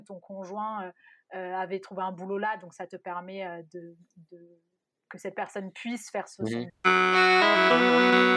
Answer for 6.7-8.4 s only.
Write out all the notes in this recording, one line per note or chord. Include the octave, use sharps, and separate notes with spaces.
F#3
F#4
G#3 E4
F#3
E3 B3
F#3
E3
F#3
F#3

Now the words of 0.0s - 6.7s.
ou ton conjoint euh, euh, avait trouvé un boulot là, donc ça te permet de, de que cette personne puisse faire son mhm.